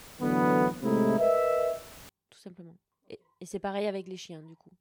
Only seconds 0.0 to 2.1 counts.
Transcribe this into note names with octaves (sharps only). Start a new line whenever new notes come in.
A2 D3 E3 F#3 B3
A2 C3 G#3 A3 D#4 E4
A#4 B4 D#5 E5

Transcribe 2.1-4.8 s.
tout simplement. Et, c'est pareil avec les chiens du coup.